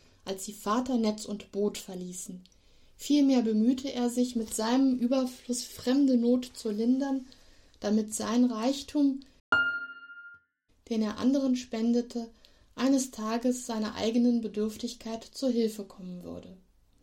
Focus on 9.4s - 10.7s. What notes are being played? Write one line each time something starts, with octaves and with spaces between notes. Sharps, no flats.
F6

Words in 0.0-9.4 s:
als sie Vater, Netz und Boot verließen. Vielmehr bemühte er sich, mit seinem Überfluss fremde Not zu lindern, damit sein Reichtum,